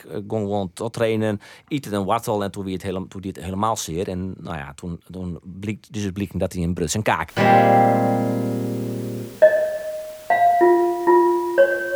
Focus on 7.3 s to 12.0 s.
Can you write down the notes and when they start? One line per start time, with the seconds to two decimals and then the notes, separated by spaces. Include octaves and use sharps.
7.36 A#2 G3 G#3 C4
9.42 D#5
10.30 F5
10.61 F4
11.07 F4
11.58 C#5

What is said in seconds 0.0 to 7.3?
eh, kon gewoon tot trainen. Eten een wartel. En toen, wie het helemaal, toen die het helemaal zeer. En nou ja, toen, toen bleek dus het bleek dat hij een bruts en kaak